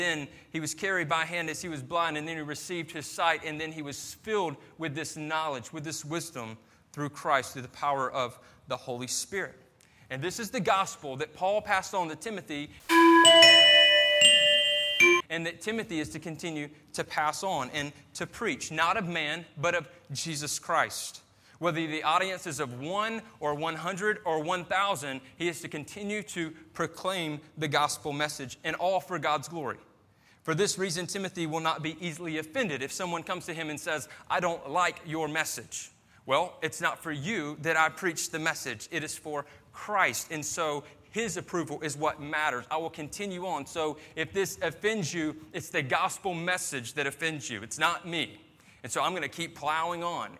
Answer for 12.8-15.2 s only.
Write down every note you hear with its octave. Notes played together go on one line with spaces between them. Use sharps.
E4
E5 F#7
D5 B6 D#7
F7 G7
F4 D7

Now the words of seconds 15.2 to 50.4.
and that Timothy is to continue to pass on and to preach, not of man, but of Jesus Christ. Whether the audience is of one or 100 or 1,000, he is to continue to proclaim the gospel message and all for God's glory. For this reason, Timothy will not be easily offended if someone comes to him and says, I don't like your message. Well, it's not for you that I preach the message, it is for Christ. And so his approval is what matters. I will continue on. So if this offends you, it's the gospel message that offends you, it's not me. And so I'm going to keep plowing on.